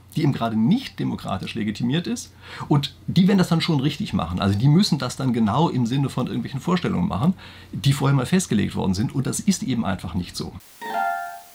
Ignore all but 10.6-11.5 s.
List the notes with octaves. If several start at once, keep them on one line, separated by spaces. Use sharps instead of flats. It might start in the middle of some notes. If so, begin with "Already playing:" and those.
F5 G5 A5 A#5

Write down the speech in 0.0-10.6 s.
die eben gerade nicht demokratisch legitimiert ist. Und die werden das dann schon richtig machen. Also die müssen das dann genau im Sinne von irgendwelchen Vorstellungen machen, die vorher mal festgelegt worden sind. Und das ist eben einfach nicht so.